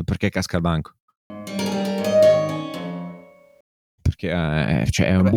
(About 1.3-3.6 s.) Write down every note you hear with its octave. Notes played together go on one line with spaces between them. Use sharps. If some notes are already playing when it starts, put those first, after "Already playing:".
Already playing: G#2
G3
A#4
G#4
G3
A#4
G#2
D#5
D#3 C#5
C#4
F2